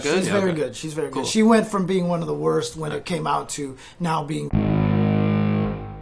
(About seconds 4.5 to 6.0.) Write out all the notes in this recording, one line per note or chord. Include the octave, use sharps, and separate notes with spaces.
G#1